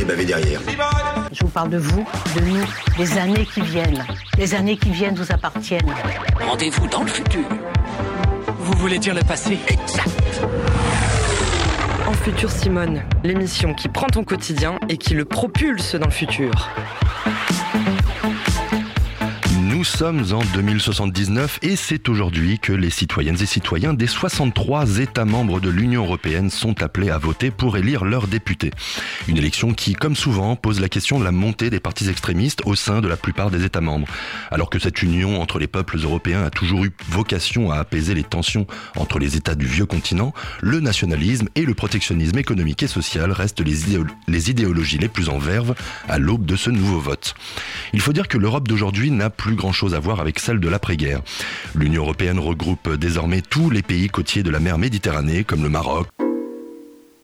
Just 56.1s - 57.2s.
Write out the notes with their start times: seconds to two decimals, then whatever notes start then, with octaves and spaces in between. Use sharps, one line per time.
56.19 B3 D4 E4 G4 A#4 C5